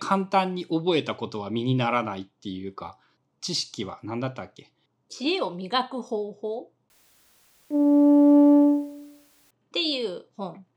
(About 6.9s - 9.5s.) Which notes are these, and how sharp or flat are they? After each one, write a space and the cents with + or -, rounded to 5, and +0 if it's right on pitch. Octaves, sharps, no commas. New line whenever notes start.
D4 -25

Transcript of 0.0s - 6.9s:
簡単に覚えたことは身にならないっていうか、知識は何だったっけ？知恵を磨く方法っ